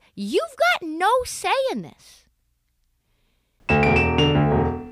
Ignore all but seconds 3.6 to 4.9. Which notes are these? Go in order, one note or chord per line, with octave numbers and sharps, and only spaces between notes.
D2 E7
E1 D7
E7
E1
D3 F7
D2
E1